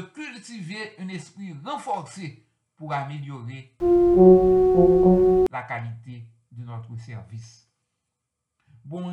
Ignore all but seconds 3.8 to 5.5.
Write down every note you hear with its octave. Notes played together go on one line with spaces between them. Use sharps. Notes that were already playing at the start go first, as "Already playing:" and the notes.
Already playing: F4
F#3 F#4
F3
F#3